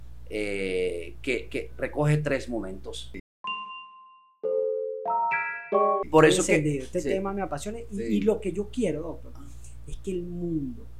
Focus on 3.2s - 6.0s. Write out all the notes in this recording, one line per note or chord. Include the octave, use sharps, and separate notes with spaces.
C6 F7
A4 C5
F5 A#5 E6
F6 G#6 B6 D7 E7
G4 G#4 D5 D#5 G5 C#6